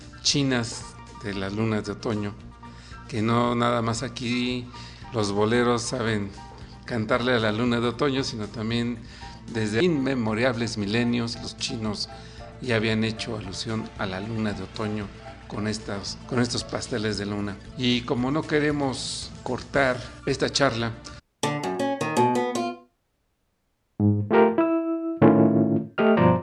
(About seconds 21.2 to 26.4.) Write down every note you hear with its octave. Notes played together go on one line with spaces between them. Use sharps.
D3
F#2
C#4
D#3
B2
B3
F4
G#2
A3 F4 G4 A#4
E4 E6
A2 D#3 A3 C#4 E4 F4
A3 G4 D#5 F6
G2 B2 F3 C5 D5 A#5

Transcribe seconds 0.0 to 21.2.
chinas de las lunas de otoño, que no nada más aquí los boleros saben cantarle a la luna de otoño, sino también desde inmemorables milenios los chinos ya habían hecho alusión a la luna de otoño con, estas, con estos pasteles de luna. Y como no queremos cortar esta charla,